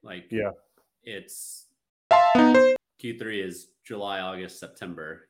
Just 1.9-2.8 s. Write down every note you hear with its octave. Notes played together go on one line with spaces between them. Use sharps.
E5 F5 A5 C6
B3 D#4
C5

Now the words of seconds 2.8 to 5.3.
Q3 is July, August, September.